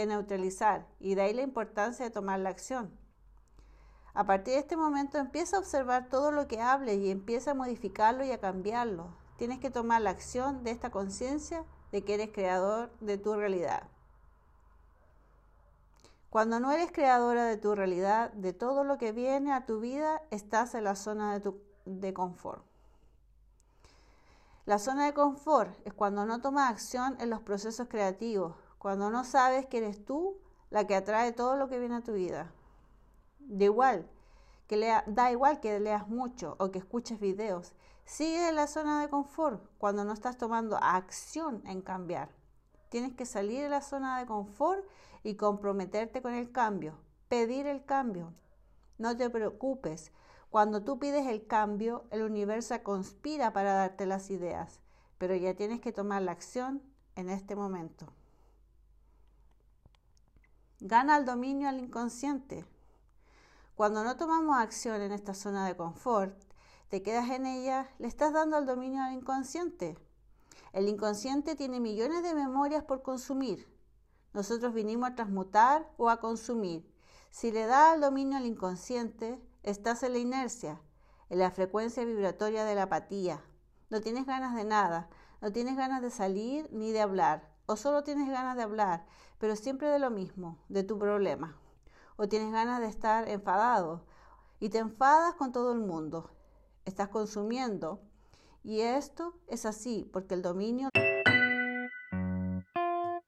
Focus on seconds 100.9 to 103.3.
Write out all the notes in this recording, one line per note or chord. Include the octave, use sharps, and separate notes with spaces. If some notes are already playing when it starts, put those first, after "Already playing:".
G4 C#5 E5 E7
B3 F#6 B6
F#2
F4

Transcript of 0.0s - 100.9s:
neutralizar y de ahí la importancia de tomar la acción. A partir de este momento empieza a observar todo lo que hables y empieza a modificarlo y a cambiarlo. Tienes que tomar la acción de esta conciencia de que eres creador de tu realidad. Cuando no eres creadora de tu realidad, de todo lo que viene a tu vida, estás en la zona de, tu, de confort. La zona de confort es cuando no tomas acción en los procesos creativos, cuando no sabes que eres tú la que atrae todo lo que viene a tu vida. Da igual, que lea, da igual que leas mucho o que escuches videos. Sigue en la zona de confort cuando no estás tomando acción en cambiar. Tienes que salir de la zona de confort y comprometerte con el cambio, pedir el cambio. No te preocupes, cuando tú pides el cambio, el universo conspira para darte las ideas, pero ya tienes que tomar la acción en este momento. Gana el dominio al inconsciente. Cuando no tomamos acción en esta zona de confort, te quedas en ella, le estás dando el dominio al inconsciente. El inconsciente tiene millones de memorias por consumir. Nosotros vinimos a transmutar o a consumir. Si le da el dominio al inconsciente, Estás en la inercia, en la frecuencia vibratoria de la apatía. No tienes ganas de nada, no tienes ganas de salir ni de hablar, o solo tienes ganas de hablar, pero siempre de lo mismo, de tu problema. O tienes ganas de estar enfadado y te enfadas con todo el mundo. Estás consumiendo y esto es así porque el dominio